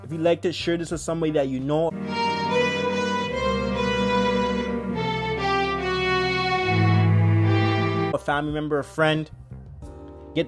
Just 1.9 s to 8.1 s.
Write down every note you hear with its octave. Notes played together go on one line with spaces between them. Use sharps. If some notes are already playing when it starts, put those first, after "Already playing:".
Already playing: F#2 D#3 G3 A#3
A#4
B4
B4
C#2 B2 G3 A#3 C5
B4
C#2 C3 F3 A4
G4
F#4
G#2 E3 A3
G4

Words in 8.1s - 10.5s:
a family member, a friend. Get